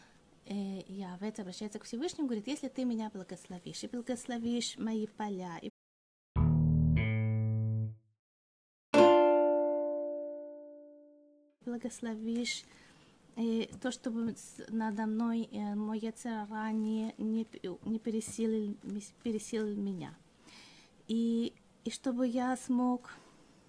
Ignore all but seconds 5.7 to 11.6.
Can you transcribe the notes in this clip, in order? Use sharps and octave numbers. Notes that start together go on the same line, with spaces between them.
D#1
A2
D4 F4